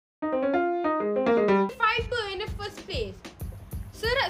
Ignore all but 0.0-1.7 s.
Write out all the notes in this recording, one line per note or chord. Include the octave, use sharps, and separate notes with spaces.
D#4
C4
C#4
F4
D#4
G#3
C4
A#3
G#3
G3